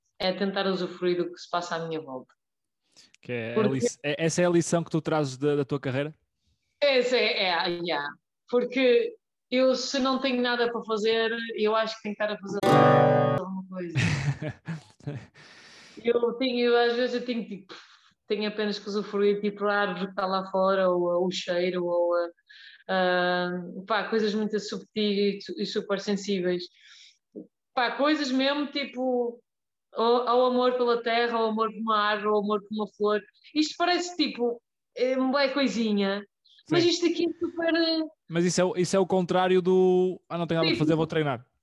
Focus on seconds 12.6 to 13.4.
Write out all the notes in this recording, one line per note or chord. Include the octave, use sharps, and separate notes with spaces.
B2 D3 F#3 G3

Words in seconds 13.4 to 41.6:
alguma coisa. eu tenho, às vezes eu tenho tipo, tenho apenas que usufruir tipo a árvore que está lá fora, ou, o cheiro, ou uh, pá, coisas muito subtis e, super sensíveis. Pá, coisas mesmo tipo ao, amor pela terra, ao amor por uma árvore, ao amor por uma flor. Isto parece tipo é uma coisinha, mas isto aqui é super. Eh, Mas isso é, isso é o contrário do. Ah, não tenho nada para fazer, vou treinar.